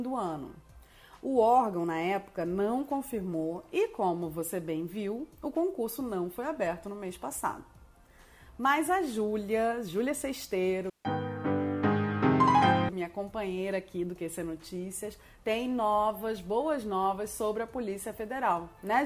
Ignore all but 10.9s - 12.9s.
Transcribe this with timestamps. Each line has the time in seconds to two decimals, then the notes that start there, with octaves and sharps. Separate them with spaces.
11.05 G#2 D#3 B3 G5
11.44 G2 D3 G3 B3
11.83 G#2 D#3 G#3
12.22 F2 C3 D#3 G#3
12.40 C6
12.48 B5
12.55 G#5
12.62 G#2 F3 C4 G5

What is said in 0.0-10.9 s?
do ano. O órgão, na época, não confirmou e, como você bem viu, o concurso não foi aberto no mês passado. Mas a Júlia, Júlia Sesteiro,